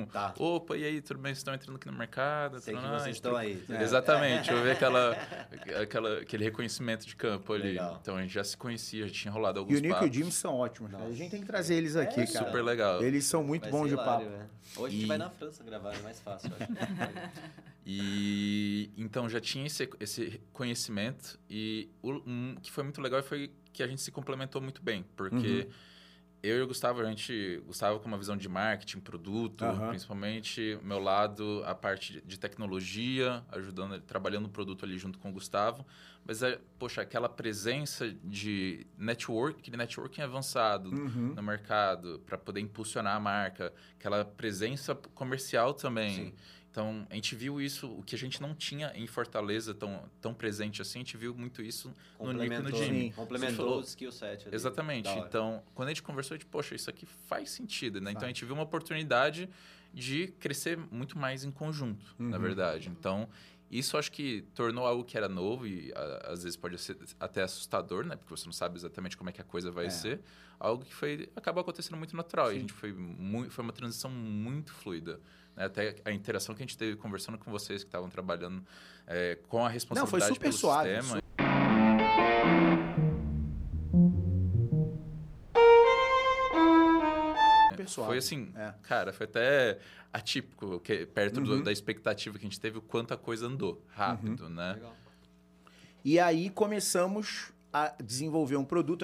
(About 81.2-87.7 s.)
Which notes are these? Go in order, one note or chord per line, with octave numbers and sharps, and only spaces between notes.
C#3 G3
A2
A4
A#3 F4
F2 E3
D#3
D2
F1
D#2
F3
F#2
A#2
D#3
A#4
C5
E4
D#4
A5